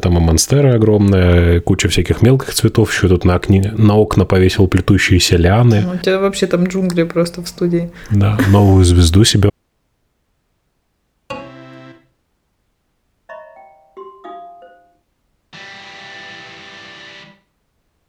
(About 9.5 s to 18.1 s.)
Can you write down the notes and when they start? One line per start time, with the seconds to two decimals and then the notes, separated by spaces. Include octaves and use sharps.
11.30 C3 C#4 E4
13.29 C#5 D#5 E5 A#5 B5 C#6
13.56 G5
13.97 G4 C6
14.24 D#4 F4 F5 G#5 D6 D#6
14.62 C5
15.54 E3 G3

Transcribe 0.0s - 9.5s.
там и монстера огромная, куча всяких мелких цветов, еще тут на, окне, на окна повесил плетущиеся лианы. У тебя вообще там джунгли просто в студии. Да, новую звезду себе